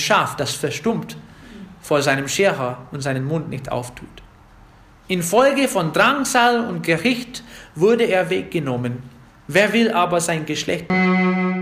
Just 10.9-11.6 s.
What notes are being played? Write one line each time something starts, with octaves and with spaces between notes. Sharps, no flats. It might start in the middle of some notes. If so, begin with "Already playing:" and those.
Already playing: F#3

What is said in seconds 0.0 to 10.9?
Schaf, das verstummt vor seinem Scherer und seinen Mund nicht auftut. Infolge von Drangsal und Gericht wurde er weggenommen. Wer will aber sein Geschlecht